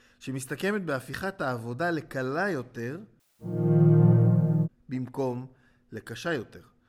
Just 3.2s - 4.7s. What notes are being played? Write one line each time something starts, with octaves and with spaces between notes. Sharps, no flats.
A#2 D#3 F3